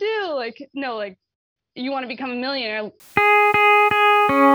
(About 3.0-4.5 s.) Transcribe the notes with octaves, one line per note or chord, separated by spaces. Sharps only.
G#4
G#4
G#4
C#4